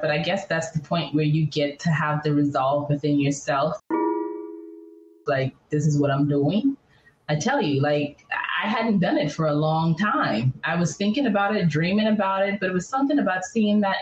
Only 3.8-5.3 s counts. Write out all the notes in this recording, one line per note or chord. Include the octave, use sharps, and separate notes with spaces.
E4 F4 G#4